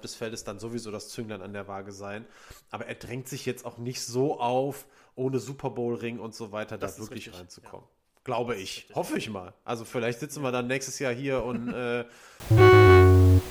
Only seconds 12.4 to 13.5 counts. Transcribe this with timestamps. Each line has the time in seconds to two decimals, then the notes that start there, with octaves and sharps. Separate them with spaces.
12.50 A2
12.58 G#2 F#4
12.72 G#2
12.87 F#2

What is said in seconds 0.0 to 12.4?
des Feldes dann sowieso das Zünglein an der Waage sein. Aber er drängt sich jetzt auch nicht so auf, ohne Super Bowl Ring und so weiter, Das da wirklich richtig, reinzukommen. Glaube ich. Hoffe ich mal. Also vielleicht sitzen wir dann nächstes Jahr hier und äh,